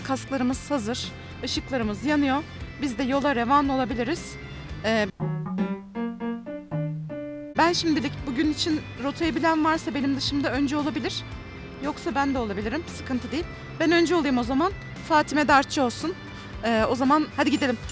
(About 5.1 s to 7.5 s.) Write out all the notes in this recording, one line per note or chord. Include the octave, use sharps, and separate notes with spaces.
D#3 F#3
F#3
G3
G3
F#3 A#3
A#3
D4
D#3 D4
C3 D4